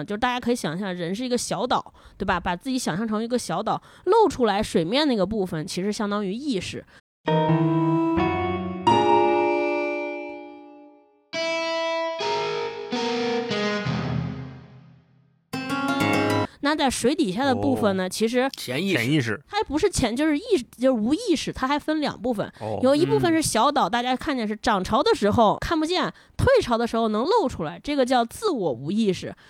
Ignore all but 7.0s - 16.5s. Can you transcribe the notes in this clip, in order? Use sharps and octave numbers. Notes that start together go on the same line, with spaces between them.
E3 D#4 A#4
D#3 E4
F#2 F4 F#4
D4 F4 G#4 A#5
E4
G#4 A#4
B3 A#4
G#3
E2 C3
C4
C#4
F4
G#2
C4
B5